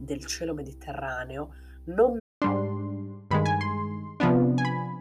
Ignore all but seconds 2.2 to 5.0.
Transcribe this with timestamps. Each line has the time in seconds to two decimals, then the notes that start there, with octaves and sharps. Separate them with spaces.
2.42 G#2 G3 D4 C6
3.31 G2 D#3 G#3 B5
3.46 G#5
3.61 C6
4.20 C3 F3 B3 D4
4.58 G#5
4.65 B5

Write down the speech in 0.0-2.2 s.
del cielo mediterraneo, non